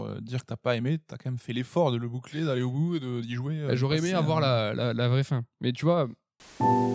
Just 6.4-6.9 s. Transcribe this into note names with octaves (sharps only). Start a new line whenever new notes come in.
A#2 G3 B3 A5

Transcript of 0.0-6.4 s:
euh, dire que t'as pas aimé, t'as quand même fait l'effort de le boucler, d'aller au bout et d'y jouer. euh, Bah, J'aurais aimé avoir la, la, la vraie fin. Mais tu vois,